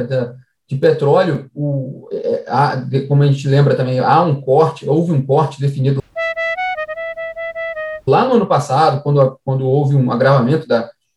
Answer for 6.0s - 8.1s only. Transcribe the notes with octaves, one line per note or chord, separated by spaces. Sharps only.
E5
E5
F#5
D#5
D#5
E5
E5
E5
E5
D#5